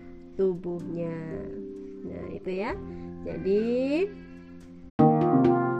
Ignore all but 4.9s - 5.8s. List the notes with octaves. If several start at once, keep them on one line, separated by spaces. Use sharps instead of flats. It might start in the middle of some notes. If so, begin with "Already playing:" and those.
D#3 A#3
F4
C3
F4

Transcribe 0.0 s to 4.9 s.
tubuhnya. Nah, itu ya. Jadi,